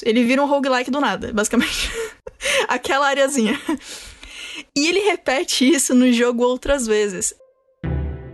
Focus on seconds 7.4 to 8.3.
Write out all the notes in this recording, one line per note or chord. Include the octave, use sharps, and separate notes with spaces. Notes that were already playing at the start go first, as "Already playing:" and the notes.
Already playing: C5
D2 C3 E3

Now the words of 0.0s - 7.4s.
Ele vira um roguelike do nada, basicamente. Aquela areazinha. E ele repete isso no jogo outras vezes.